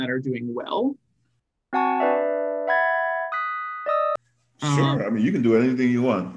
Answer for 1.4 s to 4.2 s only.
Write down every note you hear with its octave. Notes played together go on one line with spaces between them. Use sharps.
C4 F#4 F#5 G#5 A5 C#6
D4 B4 D5 E5
E5 F#5 B5 G#6 A6
D#6 F#6 B6
D5 D#5 D#6 E6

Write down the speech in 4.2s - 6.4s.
Sure. Um, I mean, you can do anything you want.